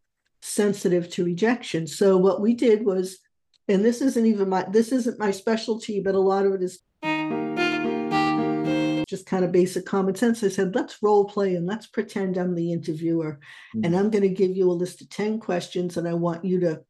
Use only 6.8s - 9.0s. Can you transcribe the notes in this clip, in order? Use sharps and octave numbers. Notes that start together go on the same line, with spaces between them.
D#3 D#4
A#3 G4
D#3 F4
A#3 G4
D#3 G4
A#3 G4
D#3 C5